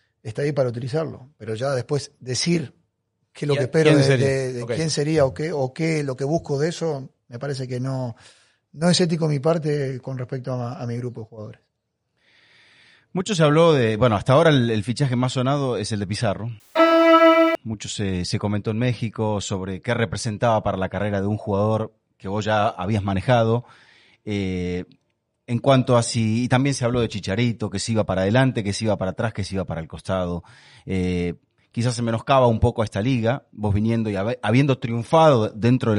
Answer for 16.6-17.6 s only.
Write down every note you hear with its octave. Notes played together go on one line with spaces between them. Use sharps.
E4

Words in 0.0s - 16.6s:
está ahí para utilizarlo. Pero ya después decir qué es lo que espero de, quién sería o qué, o qué lo que busco de eso, me parece que no, no es ético mi parte con respecto a, mi grupo de jugadores. Mucho se habló de, bueno, hasta ahora el, fichaje más sonado es el de Pizarro.